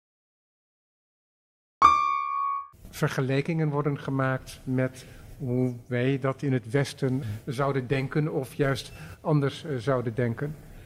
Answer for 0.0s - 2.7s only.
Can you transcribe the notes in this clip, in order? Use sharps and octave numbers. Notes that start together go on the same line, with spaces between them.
C#6 D6